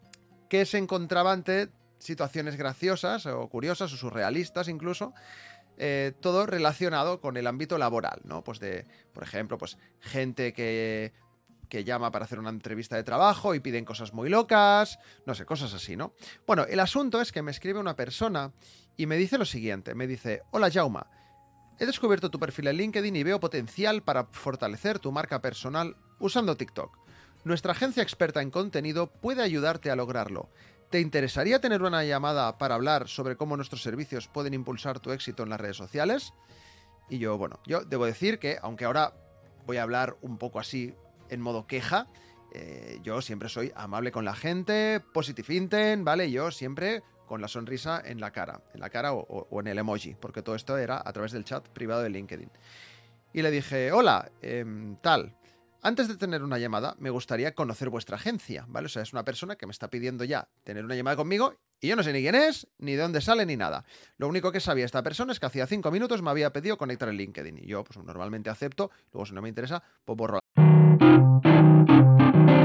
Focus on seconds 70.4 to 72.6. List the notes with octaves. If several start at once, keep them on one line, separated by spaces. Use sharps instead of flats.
D#3 F#3
C3 D#4 F4
D#3 F#3 D4 E4
C3 C#4 D#4
C4 D4
D#3 F#3
C4 D4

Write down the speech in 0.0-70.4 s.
que se encontraba ante situaciones graciosas o curiosas o surrealistas incluso, eh, todo relacionado con el ámbito laboral, ¿no? Pues de, por ejemplo, pues gente que, que llama para hacer una entrevista de trabajo y piden cosas muy locas, no sé, cosas así, ¿no? Bueno, el asunto es que me escribe una persona y me dice lo siguiente, me dice, hola Jauma, he descubierto tu perfil en LinkedIn y veo potencial para fortalecer tu marca personal usando TikTok. Nuestra agencia experta en contenido puede ayudarte a lograrlo. ¿Te interesaría tener una llamada para hablar sobre cómo nuestros servicios pueden impulsar tu éxito en las redes sociales? Y yo, bueno, yo debo decir que, aunque ahora voy a hablar un poco así en modo queja, eh, yo siempre soy amable con la gente, positive intent, ¿vale? Yo siempre con la sonrisa en la cara, en la cara o, o- en el emoji, porque todo esto era a través del chat privado de LinkedIn. Y le dije, hola, em, tal, antes de tener una llamada, me gustaría conocer vuestra agencia, ¿vale? O sea, es una persona que me está pidiendo ya tener una llamada conmigo y yo no sé ni quién es, ni de dónde sale, ni nada. Lo único que sabía esta persona es que hacía cinco minutos me había pedido conectar el LinkedIn y yo, pues normalmente acepto, luego si no me interesa, pues borro a